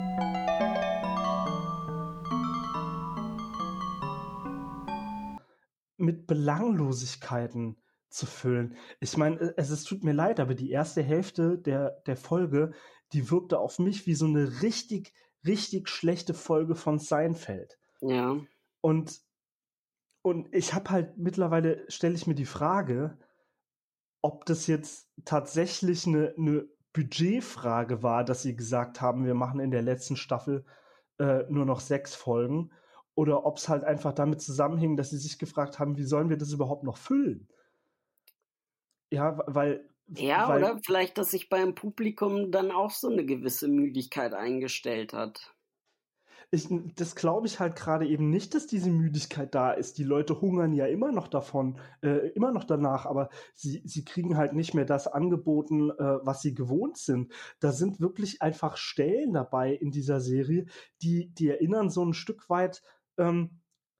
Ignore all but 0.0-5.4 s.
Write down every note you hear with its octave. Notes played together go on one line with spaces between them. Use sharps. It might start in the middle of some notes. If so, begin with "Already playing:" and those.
Already playing: F#3 F#5
F#3 G#5
F#5
E5
A3 D5
D5
E5
F#3 B5
D6
C#6
E3 D6
E3
D6
B3 C#6
E6
D6
C#6
E3 B5
A3 C#6
D6
C#6
F#3 D6
C#6
D3 B5
C#4
G#3 A5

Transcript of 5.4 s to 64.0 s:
mit Belanglosigkeiten zu füllen. Ich meine, es, es tut mir leid, aber die erste Hälfte der, der Folge, die wirkte auf mich wie so eine richtig, richtig schlechte Folge von Seinfeld. Ja. Und, und ich habe halt mittlerweile, stelle ich mir die Frage, ob das jetzt tatsächlich eine, eine Budgetfrage war, dass sie gesagt haben, wir machen in der letzten Staffel äh, nur noch sechs Folgen, oder ob es halt einfach damit zusammenhing, dass sie sich gefragt haben, wie sollen wir das überhaupt noch füllen? Ja, weil. Ja, weil, oder vielleicht, dass sich beim Publikum dann auch so eine gewisse Müdigkeit eingestellt hat. Ich, das glaube ich halt gerade eben nicht, dass diese Müdigkeit da ist. Die Leute hungern ja immer noch davon, äh, immer noch danach, aber sie, sie kriegen halt nicht mehr das angeboten, äh, was sie gewohnt sind. Da sind wirklich einfach Stellen dabei in dieser Serie, die, die erinnern so ein Stück weit ähm,